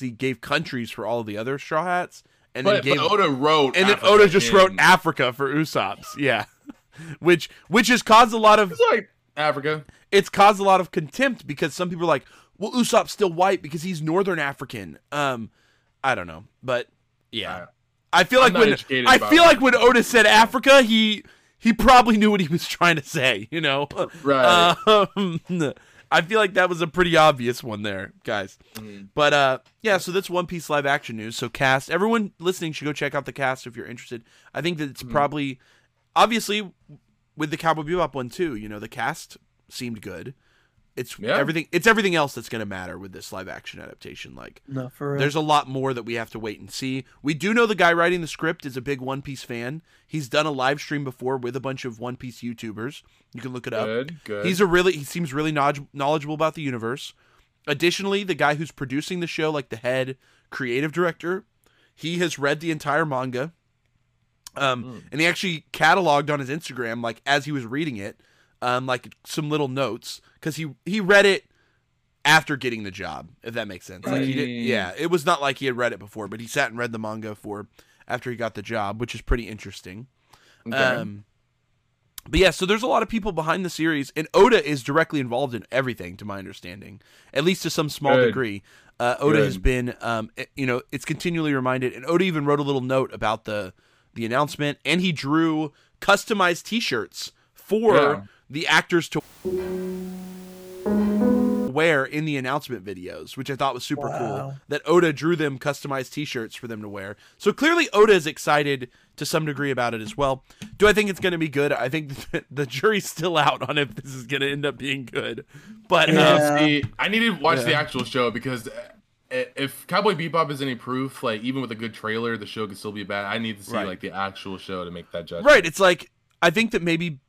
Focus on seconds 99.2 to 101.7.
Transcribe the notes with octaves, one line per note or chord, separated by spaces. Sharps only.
F#3
G#3
B3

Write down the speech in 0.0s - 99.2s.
he gave countries for all of the other Straw Hats, and But, then gave, but Oda wrote, and then Oda just in- wrote Africa for Usopp's. Yeah, which which has caused a lot of It's like Africa. it's caused a lot of contempt because some people are like, well, Usopp's still white because he's Northern African. Um, I don't know, but yeah, Uh, I feel I'm like when I feel it. like when Oda said Africa, he he probably knew what he was trying to say. You know, Right. Um, I feel like that was a pretty obvious one there, guys. Mm-hmm. But uh, yeah, so that's One Piece live action news. So cast, everyone listening should go check out the cast if you're interested. I think that it's Mm-hmm. probably, obviously, with the Cowboy Bebop one too. You know, the cast seemed good. It's Yeah. everything. It's everything else that's going to matter with this live action adaptation. Like, no, for real. there's a lot more that we have to wait and see. We do know the guy writing the script is a big One Piece fan. He's done a live stream before with a bunch of One Piece YouTubers. You can look it up. Good, good. He's a really he seems really knowledgeable about the universe. Additionally, the guy who's producing the show, like the head creative director, he has read the entire manga. Um, and he actually cataloged on his Instagram, like as he was reading it, um, like some little notes because he he read it after getting the job, if that makes sense. Like he did, yeah, it was not like he had read it before, but he sat and read the manga for after he got the job, which is pretty interesting. Okay. Um, but yeah, so there's a lot of people behind the series, and Oda is directly involved in everything, to my understanding, at least to some small Good. degree. Uh, Oda Good. has been, um, it- you know, it's continually reminded, and Oda even wrote a little note about the the announcement, and he drew customized T-shirts for Yeah. The actors to